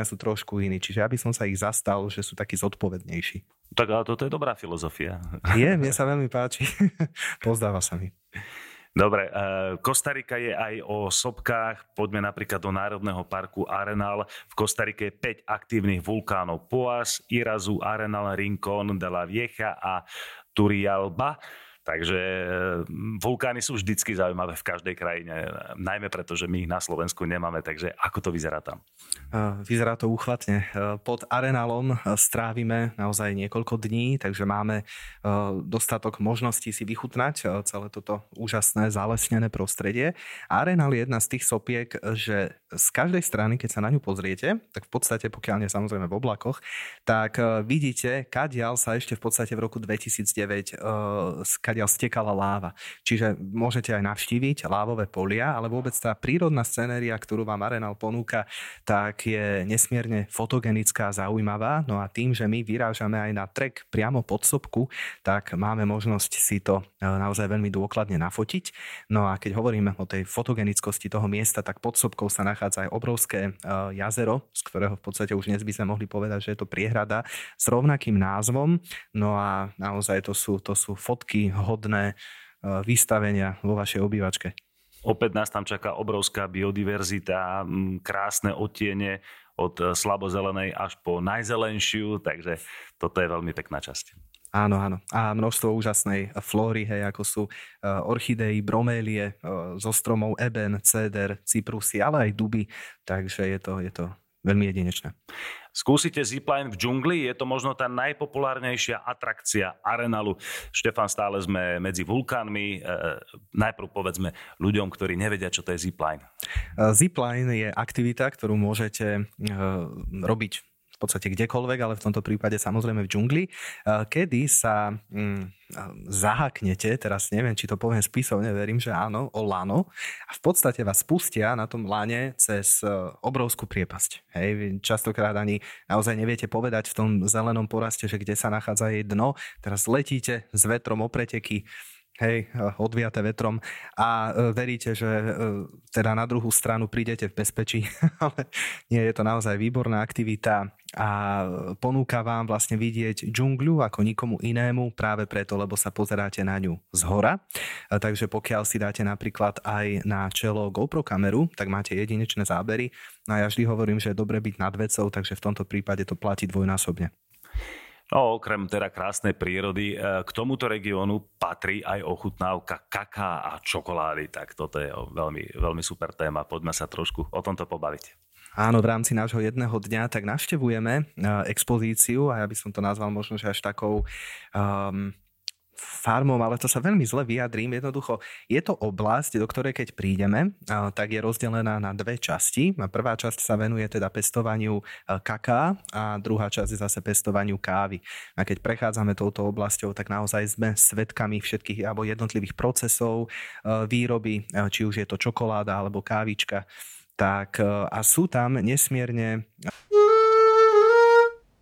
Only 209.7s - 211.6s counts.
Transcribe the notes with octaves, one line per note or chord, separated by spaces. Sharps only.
G#4
A4
G#4
A4
A#4